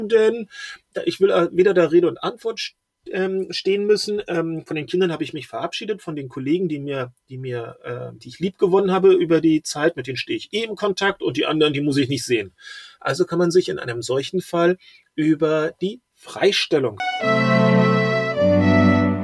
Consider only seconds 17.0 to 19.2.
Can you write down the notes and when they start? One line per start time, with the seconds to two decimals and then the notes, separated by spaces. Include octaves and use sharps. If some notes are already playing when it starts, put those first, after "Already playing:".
Already playing: F#5
17.23 C3 F#3 A3 C4 E5
17.79 E5
18.36 G2 F#3 B3 D4 D5
18.64 E5